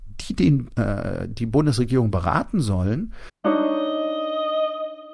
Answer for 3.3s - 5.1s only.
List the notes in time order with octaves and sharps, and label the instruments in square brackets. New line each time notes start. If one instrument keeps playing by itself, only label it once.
[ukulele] D4 D#4 C#5 [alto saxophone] D#5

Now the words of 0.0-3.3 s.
die den äh, die Bundesregierung beraten sollen,